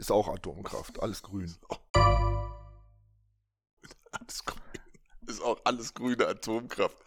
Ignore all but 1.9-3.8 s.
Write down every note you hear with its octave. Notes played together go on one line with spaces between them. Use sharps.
G#1 F4 D5 B5 D7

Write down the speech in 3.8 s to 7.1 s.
alles grün. Ist auch alles grüne Atomkraft.